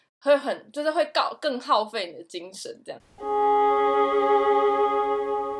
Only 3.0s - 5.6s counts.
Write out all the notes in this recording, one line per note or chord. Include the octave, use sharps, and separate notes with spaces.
C#4 G#4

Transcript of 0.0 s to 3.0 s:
会很就是会告更耗费你的精神这样。